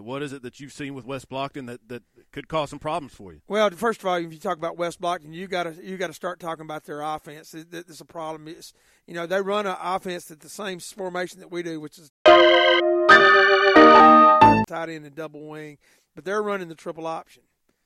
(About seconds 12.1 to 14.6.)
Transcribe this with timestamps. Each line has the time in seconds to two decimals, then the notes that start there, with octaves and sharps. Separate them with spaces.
12.26 F4 C5 D#5 B5 C6
13.09 G4 D5 D#6 F#6 G6 A6
13.76 A#3 D#4 D#5 A#6
13.95 G5 A5
14.41 A1 D4 A5